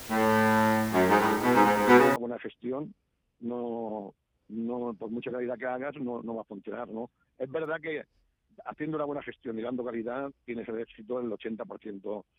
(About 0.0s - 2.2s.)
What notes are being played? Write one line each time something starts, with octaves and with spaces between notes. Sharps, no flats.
A2
F#2
G#2
A2
B2
G#2
G#2
G#2
B2
C#3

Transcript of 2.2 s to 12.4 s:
buena gestión, no, no por mucha calidad que hagas, no, no va a funcionar. ¿no? Es verdad que haciendo una buena gestión y dando calidad, tienes el éxito del 80%